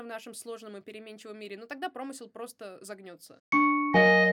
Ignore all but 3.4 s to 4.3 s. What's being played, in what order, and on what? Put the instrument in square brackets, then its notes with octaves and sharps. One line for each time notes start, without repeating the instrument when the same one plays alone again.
[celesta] D4 C#6 C#7
[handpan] F#3 A#4 F5 [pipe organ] D#5 [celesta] G#5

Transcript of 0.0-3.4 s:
в нашем сложном и переменчивом мире, но тогда промысел просто загнется.